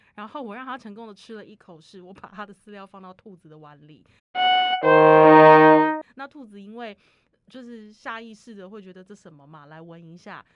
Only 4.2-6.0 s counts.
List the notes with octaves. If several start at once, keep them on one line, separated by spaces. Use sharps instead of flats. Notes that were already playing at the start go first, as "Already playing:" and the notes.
F#5
D#3 C5
D#4